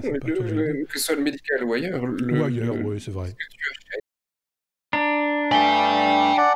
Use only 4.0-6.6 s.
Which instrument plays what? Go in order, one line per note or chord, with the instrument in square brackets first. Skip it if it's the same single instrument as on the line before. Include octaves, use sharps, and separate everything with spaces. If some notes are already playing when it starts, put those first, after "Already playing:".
[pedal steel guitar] D4 [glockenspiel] A#5
[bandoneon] G2 A3 [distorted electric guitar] D5 G5 [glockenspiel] G#5 B6 G7
[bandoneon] D5 F#5 [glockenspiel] A5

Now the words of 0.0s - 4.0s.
pas que ce soit le médical ou ailleurs. ou ailleurs, oui, c'est vrai.